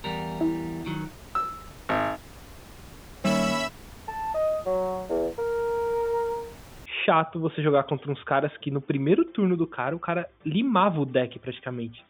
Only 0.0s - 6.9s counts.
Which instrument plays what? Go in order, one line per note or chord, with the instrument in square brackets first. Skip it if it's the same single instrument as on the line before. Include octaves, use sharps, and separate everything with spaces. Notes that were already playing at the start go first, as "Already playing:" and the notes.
[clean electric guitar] E2 G3 A#4
[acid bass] E4
[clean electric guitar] D#3 F#3
[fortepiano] E6
G#1
[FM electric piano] D#3 A#3 [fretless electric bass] G3 [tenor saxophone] C#4 [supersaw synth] E5 B5 E6
[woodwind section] A5
D#5
F#3
E2
A#4